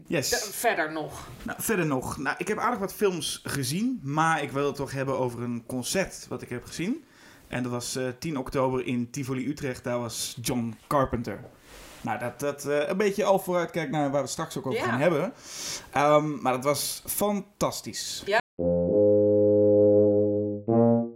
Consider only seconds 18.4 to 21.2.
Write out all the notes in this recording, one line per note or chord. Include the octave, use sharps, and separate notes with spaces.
F2
G#2
A#2